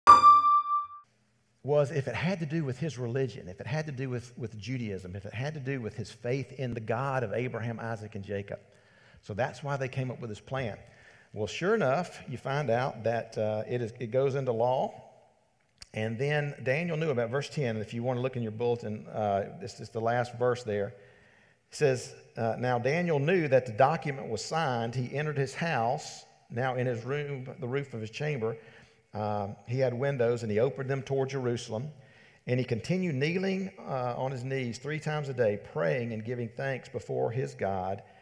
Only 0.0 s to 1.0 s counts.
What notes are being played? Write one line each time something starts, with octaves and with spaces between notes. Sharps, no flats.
D6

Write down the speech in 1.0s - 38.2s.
was if it had to do with his religion, if it had to do with, with Judaism, if it had to do with his faith in the God of Abraham, Isaac, and Jacob. So that's why they came up with this plan. Well, sure enough, you find out that uh, it, is, it goes into law. And then Daniel knew about verse 10. If you want to look in your bulletin, uh, this is the last verse there. says, uh, Now Daniel knew that the document was signed. He entered his house, now in his room, the roof of his chamber. Uh, he had windows, and he opened them toward Jerusalem. And he continued kneeling uh, on his knees three times a day, praying and giving thanks before his God